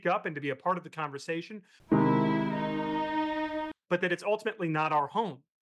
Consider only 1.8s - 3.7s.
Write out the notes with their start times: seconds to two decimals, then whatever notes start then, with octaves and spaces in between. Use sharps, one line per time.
1.91 C3 D#3 G#3 E4
2.55 D#4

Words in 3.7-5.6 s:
but that it's ultimately not our home,